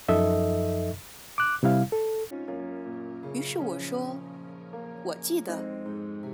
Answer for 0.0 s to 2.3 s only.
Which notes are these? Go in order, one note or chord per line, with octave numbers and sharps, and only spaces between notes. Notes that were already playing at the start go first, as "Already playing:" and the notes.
F#2 F3 D#4 A4 D#5 E5
D6 F#6
C3 G3 E4 F5
A4